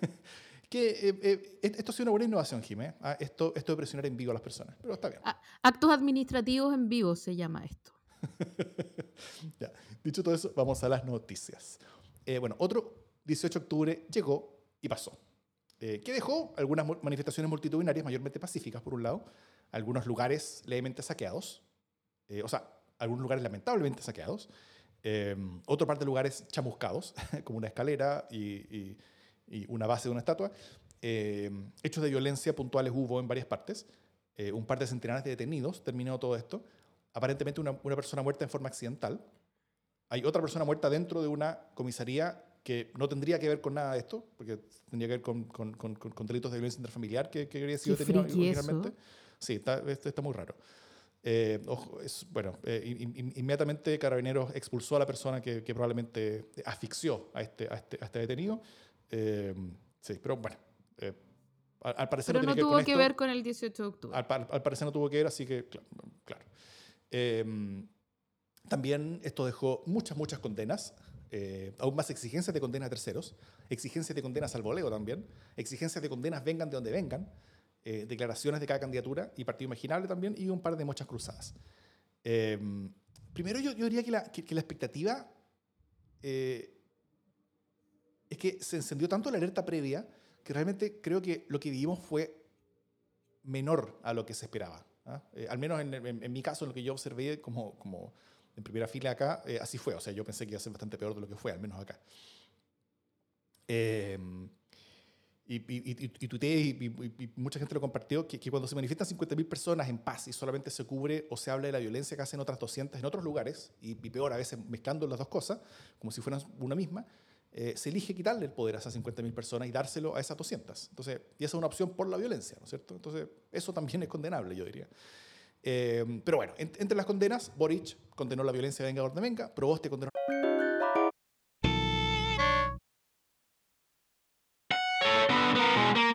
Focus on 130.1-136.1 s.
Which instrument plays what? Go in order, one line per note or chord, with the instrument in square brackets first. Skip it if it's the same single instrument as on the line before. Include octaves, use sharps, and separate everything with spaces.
[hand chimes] C#5 F5
C#4 G6 C#7
D#4 F4 G4 D#5
F#6 G6 A6
C#5 E5 F5 A#5 B5 D6
E4 G#4 D#5 F#5 D6 D7
[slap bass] B1 D#3 F3 [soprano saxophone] A4
[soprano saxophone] D4 [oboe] C#5
[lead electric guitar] F#5
A4 C#5
D3 B3
B3 A#4
B2 G#3
A#3